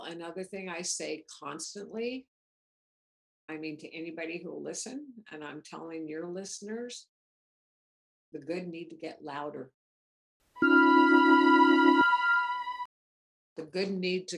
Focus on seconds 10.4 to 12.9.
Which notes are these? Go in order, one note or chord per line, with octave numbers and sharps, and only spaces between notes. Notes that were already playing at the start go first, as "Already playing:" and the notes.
C#4 D#4 F4 B5 F6